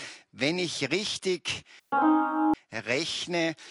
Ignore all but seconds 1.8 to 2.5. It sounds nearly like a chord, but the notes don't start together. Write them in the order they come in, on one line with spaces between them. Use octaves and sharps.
C#4 C4 D#4